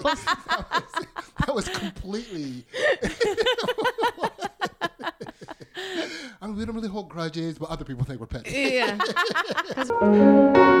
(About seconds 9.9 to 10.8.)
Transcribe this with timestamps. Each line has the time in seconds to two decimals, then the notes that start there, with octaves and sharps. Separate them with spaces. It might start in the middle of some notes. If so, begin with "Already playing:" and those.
Already playing: A#4
10.01 G#3
10.19 C#4
10.37 C#4
10.54 F#4 A#4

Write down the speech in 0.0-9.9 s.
that was completely. I mean, we don't really hold grudges, but other people think we're petty yeah. Cuz